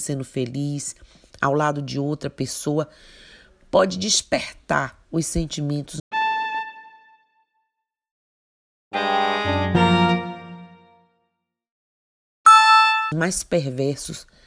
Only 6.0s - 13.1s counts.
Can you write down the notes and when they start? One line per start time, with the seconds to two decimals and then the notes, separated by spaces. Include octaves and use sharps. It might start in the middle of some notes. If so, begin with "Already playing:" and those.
6.13 A5
8.93 G2 G#3 G5
9.44 F#2 D4
9.75 F3 A#3 A#4
12.46 A5 E6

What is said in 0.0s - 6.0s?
sendo feliz ao lado de outra pessoa, pode despertar os sentimentos